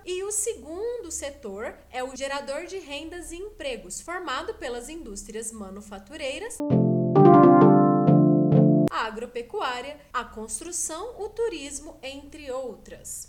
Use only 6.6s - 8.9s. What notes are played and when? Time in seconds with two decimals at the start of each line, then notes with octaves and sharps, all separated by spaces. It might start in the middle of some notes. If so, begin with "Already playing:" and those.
Already playing: D4
6.70 C3 F3 A3
7.16 D3 G3 G4
7.25 F4
7.34 D4
7.43 C4 F4
7.61 D3 G3 F4 A4
8.07 D3 F3 A3
8.52 D3 F3 A3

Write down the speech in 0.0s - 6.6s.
e o segundo setor é o gerador de rendas e empregos, formado pelas indústrias manufatureiras,